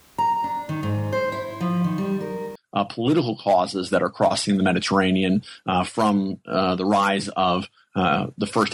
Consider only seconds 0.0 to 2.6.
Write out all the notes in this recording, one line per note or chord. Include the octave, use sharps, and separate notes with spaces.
A#5
D4
D#3
G#2
C5
E4
F3
D#3
G3
A#4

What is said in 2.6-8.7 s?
uh, political causes that are crossing the Mediterranean uh, from the rise of the first